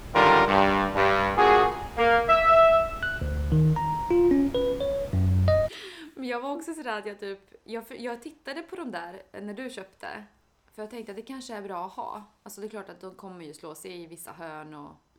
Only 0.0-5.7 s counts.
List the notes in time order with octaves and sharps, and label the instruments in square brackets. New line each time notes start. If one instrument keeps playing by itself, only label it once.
[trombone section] F#2 D3 D#3 G3 F4 A#4
G2
G2
G2 A#2 F#4 G#4
[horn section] A#3
E5
[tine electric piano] F#6
D2
D#3
A#5
F4
C#4
B4
C#5
F#2
D#5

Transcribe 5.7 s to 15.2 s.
Men jag var också sådär att jag typ, jag, jag tittade på de där när du köpte. För jag tänkte att det kanske är bra att ha. Alltså det är klart att de kommer ju slå sig i vissa hörn och